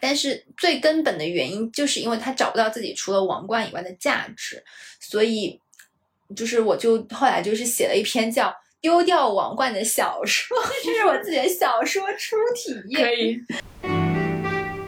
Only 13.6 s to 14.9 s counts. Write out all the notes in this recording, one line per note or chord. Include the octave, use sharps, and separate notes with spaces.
G2 E3 A3 D4 F#4
G4
G4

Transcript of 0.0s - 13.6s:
但是最根本的原因就是因为他找不到自己除了王冠以外的价值，所以就是我就后来就是写了一篇叫。丢掉王冠的小说，这是我自己的小说初体验，可以，